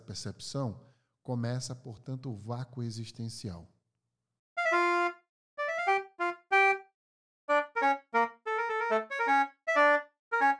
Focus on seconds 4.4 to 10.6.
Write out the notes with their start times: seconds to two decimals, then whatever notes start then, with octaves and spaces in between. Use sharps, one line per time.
4.57 F5
4.65 E5
4.72 F4 F5
5.58 D5
5.68 E5
5.78 F5
5.87 G4 G5
6.19 F4 F5
6.52 G4 G5
7.49 D4 D5
7.76 A#4
7.82 C#4 C#5
8.14 A#3 A#4
8.46 A4
8.58 A#4
8.69 A4
8.80 A#4
8.91 A3 A4
9.11 C#5
9.19 A#4
9.27 C#4 C#5
9.68 E5
9.76 D4 D5
10.32 A#4
10.41 C#4 C#5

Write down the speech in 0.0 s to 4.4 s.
percepção, começa, portanto, o vácuo existencial.